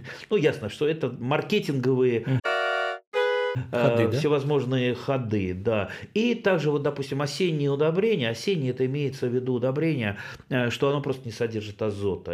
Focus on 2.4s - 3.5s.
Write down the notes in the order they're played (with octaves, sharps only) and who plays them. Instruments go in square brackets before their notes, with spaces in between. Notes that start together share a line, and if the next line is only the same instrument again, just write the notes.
[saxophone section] F#4 A#4 D5 E5 F5
G#4 B4